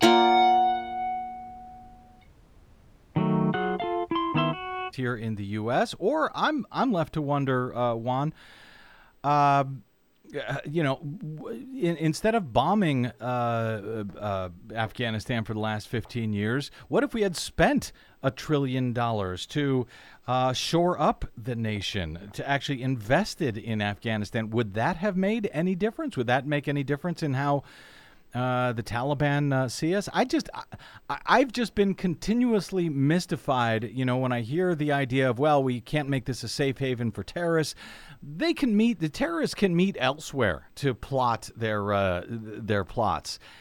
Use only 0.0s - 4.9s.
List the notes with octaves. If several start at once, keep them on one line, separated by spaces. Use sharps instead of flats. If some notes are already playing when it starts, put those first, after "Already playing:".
A#3 F4 D5 F#5
D#3 F#3 A3
F#3 F4 G#4 F#5 F#6
F4 A4 F5
E4 C6
D#3 B3 E4 E5 C6
F#4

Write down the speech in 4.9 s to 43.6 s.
here in the U.S. Or I'm, I'm left to wonder, uh, Juan. Uh, you know, in, instead of bombing uh, uh, Afghanistan for the last 15 years, what if we had spent a trillion dollars to uh, shore up the nation, to actually invested in Afghanistan? Would that have made any difference? Would that make any difference in how uh, the Taliban uh, see us. I just, I, I've just been continuously mystified. You know, when I hear the idea of, well, we can't make this a safe haven for terrorists. They can meet. The terrorists can meet elsewhere to plot their uh, their plots.